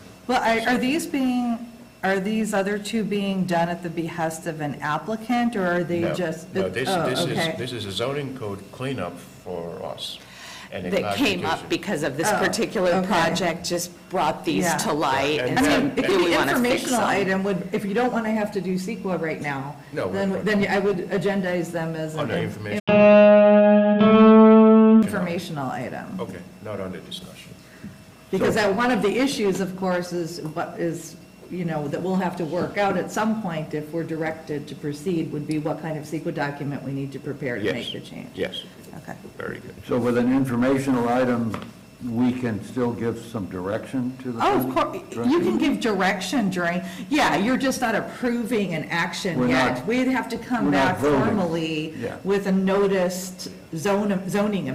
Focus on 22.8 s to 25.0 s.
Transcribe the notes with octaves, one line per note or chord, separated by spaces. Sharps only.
G#3
A3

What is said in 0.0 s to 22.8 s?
Well, are are these being, are these other two being done at the behest of an applicant, or are they No, just? No, this, Oh, this okay. is, this is a zoning code cleanup for us. And a That came up clarification. because of this Oh, particular okay. project, just brought these Yeah. to light. Yeah, and and I said, mean, if "Do we the wanna fix informational them?" item would, if you don't want to have to do CEQA right now, No, we're- then, then I would agendize them as an Under informational.